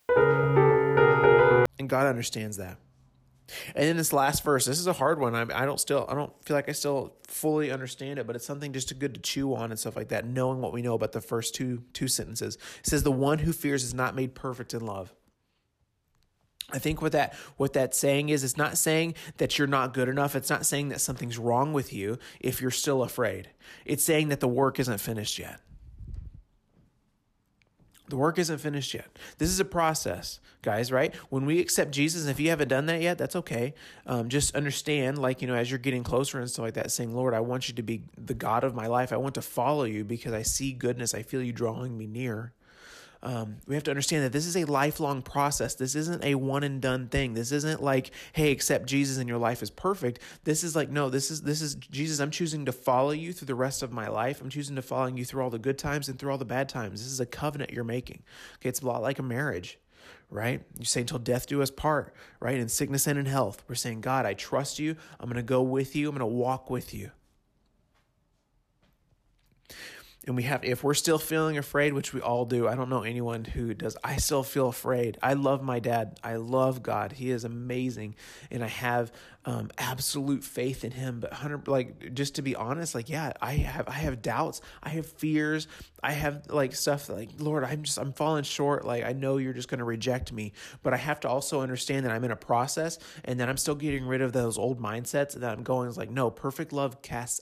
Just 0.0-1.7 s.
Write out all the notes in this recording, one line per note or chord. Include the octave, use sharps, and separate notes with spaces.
B4
C#3 G#4 A#4
C#3
G4 A4
C#3
B2 G#4 A#4
B2 G#4 A#4
B4
B2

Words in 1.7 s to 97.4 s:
And God understands that. And then this last verse, this is a hard one. I, I don't still, I don't feel like I still fully understand it, but it's something just good to chew on and stuff like that. Knowing what we know about the first two two sentences, it says, "The one who fears is not made perfect in love." I think what that what that saying is it's not saying that you're not good enough. It's not saying that something's wrong with you if you're still afraid. It's saying that the work isn't finished yet. The work isn't finished yet. This is a process, guys, right? When we accept Jesus, if you haven't done that yet, that's okay. Um, just understand, like, you know, as you're getting closer and stuff like that, saying, Lord, I want you to be the God of my life. I want to follow you because I see goodness. I feel you drawing me near um, we have to understand that this is a lifelong process. This isn't a one and done thing. This isn't like, hey, accept Jesus and your life is perfect. This is like, no, this is this is Jesus. I'm choosing to follow you through the rest of my life. I'm choosing to follow you through all the good times and through all the bad times. This is a covenant you're making. Okay, it's a lot like a marriage right? You say until death do us part, right? In sickness and in health. We're saying, God, I trust you. I'm going to go with you. I'm going to walk with you and we have if we're still feeling afraid which we all do i don't know anyone who does i still feel afraid. I love my dad. I love god. He is amazing. And i have um, absolute faith in him. But 100 like just to be honest like yeah i have i have doubts. I have fears. I have like stuff like lord i'm just i'm falling short. Like i know you're just going to reject me. But i have to also understand that i'm in a process and that i'm still getting rid of those old mindsets that i'm going is like no perfect love casts